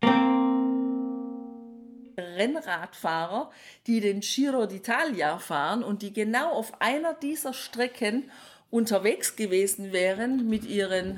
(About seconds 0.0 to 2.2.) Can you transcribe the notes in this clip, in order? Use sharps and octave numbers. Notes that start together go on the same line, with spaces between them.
A#3 C4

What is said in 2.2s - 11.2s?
Rennradfahrer, die den Giro d'Italia fahren und die genau auf einer dieser Strecken unterwegs gewesen wären mit ihren